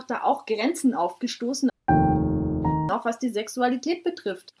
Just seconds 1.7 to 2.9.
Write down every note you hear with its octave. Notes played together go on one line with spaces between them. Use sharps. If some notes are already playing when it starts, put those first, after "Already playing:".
F1 D#2 D#3 G5
D#3 A#5